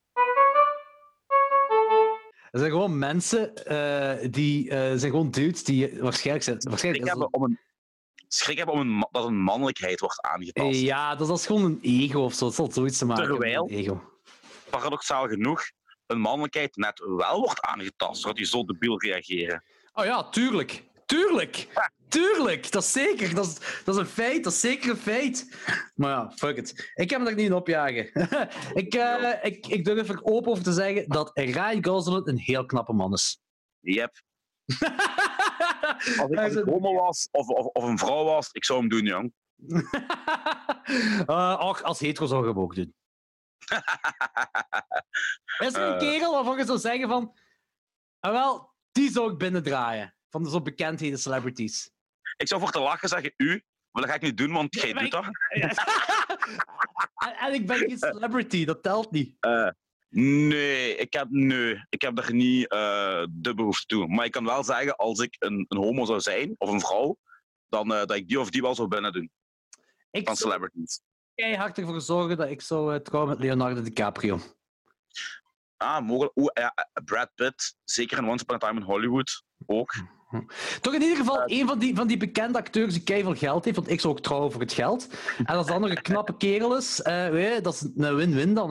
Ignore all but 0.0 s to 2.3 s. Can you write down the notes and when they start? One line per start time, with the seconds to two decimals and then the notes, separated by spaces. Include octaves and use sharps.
0.17 B4
0.36 C#5
0.54 D5
1.31 C#5
1.51 C#5
1.70 A4
1.89 A4